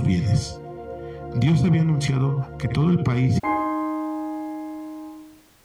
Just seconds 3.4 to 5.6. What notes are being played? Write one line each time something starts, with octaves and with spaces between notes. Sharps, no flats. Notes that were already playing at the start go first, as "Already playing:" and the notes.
D#4 G#5 C6 C7